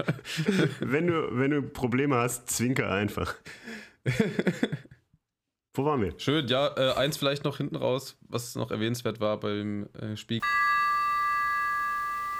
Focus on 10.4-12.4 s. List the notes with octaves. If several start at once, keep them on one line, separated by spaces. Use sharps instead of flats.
D6 G#6 B6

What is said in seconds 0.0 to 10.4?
Wenn du, wenn du Probleme hast, zwinker einfach. Wo waren wir? Schön, ja, äh, eins vielleicht noch hinten raus, was noch erwähnenswert war beim äh, Spiel